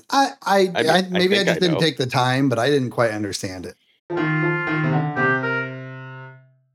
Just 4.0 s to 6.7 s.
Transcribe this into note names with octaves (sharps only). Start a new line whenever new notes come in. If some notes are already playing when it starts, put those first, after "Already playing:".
F3
D#3 F4
F3
D#3
C3
D3
C3 G4
A#4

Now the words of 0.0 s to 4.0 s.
I, I, I, I maybe I, I just didn't take the time, but I didn't quite understand it.